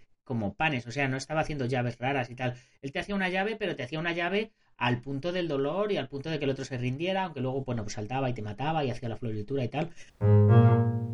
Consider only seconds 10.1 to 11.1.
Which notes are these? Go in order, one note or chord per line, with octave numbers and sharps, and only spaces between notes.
G#2
A#2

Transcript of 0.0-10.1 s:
como panes, o sea, no estaba haciendo llaves raras y tal. Él te hacía una llave, pero te hacía una llave al punto del dolor y al punto de que el otro se rindiera, aunque luego, bueno, pues saltaba y te mataba y hacía la floritura y tal,